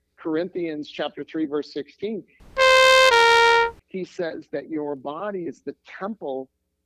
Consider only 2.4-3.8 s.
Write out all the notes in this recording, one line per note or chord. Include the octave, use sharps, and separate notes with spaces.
C5
A#4